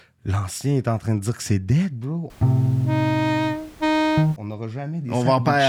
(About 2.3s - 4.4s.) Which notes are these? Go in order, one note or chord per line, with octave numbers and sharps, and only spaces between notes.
A2 C3
D#4
D#4
D#3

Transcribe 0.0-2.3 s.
l'ancien est en train de dire que c'est dead, bro.